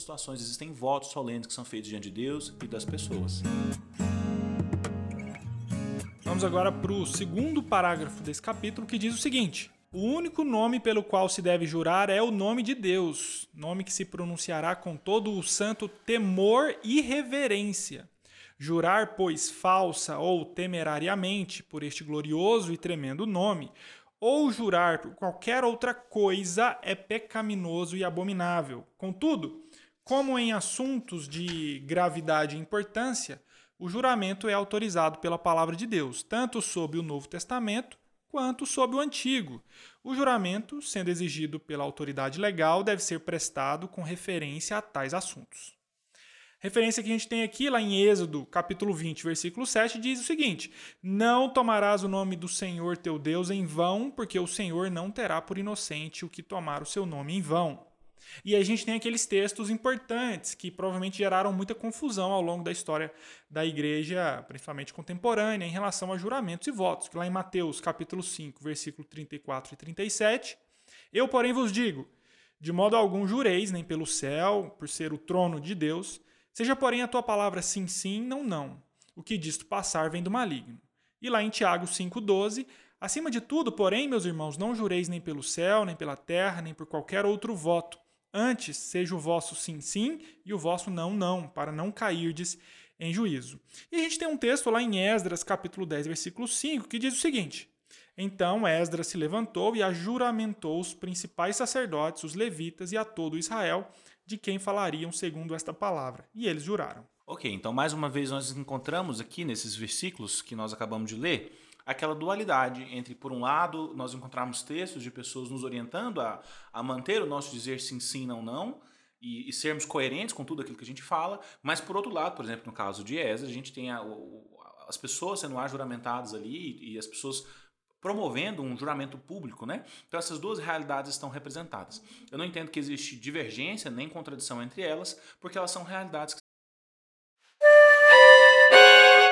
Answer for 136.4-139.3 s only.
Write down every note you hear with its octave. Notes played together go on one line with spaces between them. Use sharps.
D5
C5 B5
G#4 C5 C#5 F#5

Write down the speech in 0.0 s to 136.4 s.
situações existem votos solenes que são feitos diante de Deus e das pessoas. Vamos agora para o segundo parágrafo desse capítulo que diz o seguinte: O único nome pelo qual se deve jurar é o nome de Deus, nome que se pronunciará com todo o santo temor e reverência. Jurar, pois, falsa ou temerariamente por este glorioso e tremendo nome, ou jurar por qualquer outra coisa é pecaminoso e abominável. Contudo, como em assuntos de gravidade e importância, o juramento é autorizado pela palavra de Deus, tanto sob o Novo Testamento quanto sob o Antigo. O juramento, sendo exigido pela autoridade legal, deve ser prestado com referência a tais assuntos. Referência que a gente tem aqui, lá em Êxodo, capítulo 20, versículo 7, diz o seguinte: Não tomarás o nome do Senhor teu Deus em vão, porque o Senhor não terá por inocente o que tomar o seu nome em vão. E a gente tem aqueles textos importantes que provavelmente geraram muita confusão ao longo da história da igreja, principalmente contemporânea, em relação a juramentos e votos. Que lá em Mateus capítulo 5, versículo 34 e 37, eu, porém, vos digo: de modo algum jureis, nem pelo céu, por ser o trono de Deus, seja, porém, a tua palavra sim, sim, não, não. O que disto passar vem do maligno. E lá em Tiago 5,12, acima de tudo, porém, meus irmãos, não jureis nem pelo céu, nem pela terra, nem por qualquer outro voto Antes, seja o vosso sim, sim e o vosso não, não, para não cairdes em juízo. E a gente tem um texto lá em Esdras, capítulo 10, versículo 5, que diz o seguinte: Então Esdras se levantou e ajuramentou os principais sacerdotes, os levitas e a todo Israel, de quem falariam segundo esta palavra. E eles juraram. Ok, então mais uma vez nós encontramos aqui nesses versículos que nós acabamos de ler aquela dualidade entre, por um lado, nós encontrarmos textos de pessoas nos orientando a, a manter o nosso dizer sim, sim, não, não, e, e, sermos coerentes com tudo aquilo que a gente fala, mas por outro lado, por exemplo, no caso de Esdras, a gente tem a, o, as pessoas sendo juramentadas ali e, e as pessoas promovendo um juramento público, né? Então essas duas realidades estão representadas. Eu não entendo que existe divergência nem contradição entre elas, porque elas são realidades que